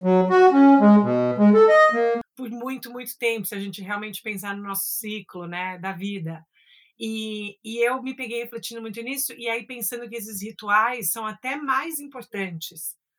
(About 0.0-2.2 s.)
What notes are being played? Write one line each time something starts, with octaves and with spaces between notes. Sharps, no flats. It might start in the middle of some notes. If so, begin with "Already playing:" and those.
F#3
F#4
C#4
G#3
B2
G#3
A4
D#5
A#3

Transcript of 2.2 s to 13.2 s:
por muito, muito tempo, se a gente realmente pensar no nosso ciclo, né, da vida. E, e eu me peguei refletindo muito nisso, e aí pensando que esses rituais são até mais importantes